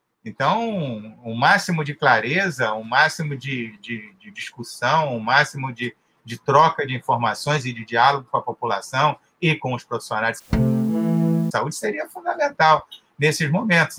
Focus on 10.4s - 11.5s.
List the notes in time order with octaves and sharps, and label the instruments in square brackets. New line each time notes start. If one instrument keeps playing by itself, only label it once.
[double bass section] C3 [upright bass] A3
[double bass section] E3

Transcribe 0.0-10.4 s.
Então, o máximo de clareza, o máximo de, de, de, discussão, o máximo de, de troca de informações e de diálogo com a população e com os profissionais de